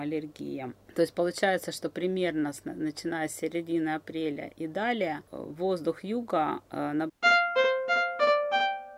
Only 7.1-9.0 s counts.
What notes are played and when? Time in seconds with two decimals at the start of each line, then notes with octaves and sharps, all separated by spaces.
7.23 F5
7.56 C5
7.88 F5
8.20 D5
8.52 G5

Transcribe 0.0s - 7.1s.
аллергиям. То есть получается, что примерно начиная с середины апреля и далее воздух юга э,